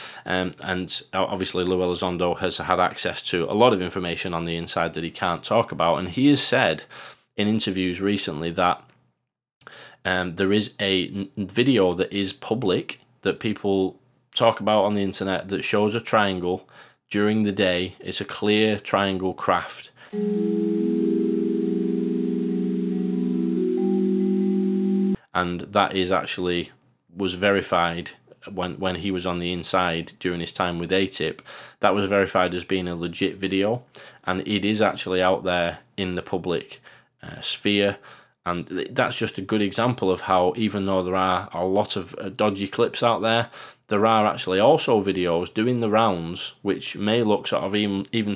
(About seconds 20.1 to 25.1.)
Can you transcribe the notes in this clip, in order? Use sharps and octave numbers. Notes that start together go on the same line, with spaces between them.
F#3 G#3 G#4
E4
E4
B3
E4 G4
E4
E4
F#3
B3
B3
F#3
F#3
F#3
F#3
B3
E4
B3 F#4
G3
G3
G3
G3
G3
G3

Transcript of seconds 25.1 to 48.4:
and that is actually was verified when when he was on the inside during his time with AATIP. That was verified as being a legit video, and it is actually out there in the public uh, sphere. And that's just a good example of how, even though there are a lot of uh, dodgy clips out there, there are actually also videos doing the rounds which may look sort of even even